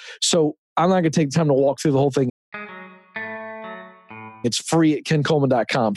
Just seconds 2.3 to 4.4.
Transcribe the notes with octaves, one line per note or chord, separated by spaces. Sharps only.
G#3
F#3
A2 A3
F#3
A2